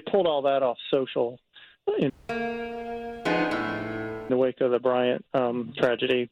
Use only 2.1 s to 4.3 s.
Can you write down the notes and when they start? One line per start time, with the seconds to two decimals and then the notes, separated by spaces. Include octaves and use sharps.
2.29 A#3
3.25 F3 G#3 B3 D4 D#4
3.51 A2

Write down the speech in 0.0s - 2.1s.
pulled all that off social in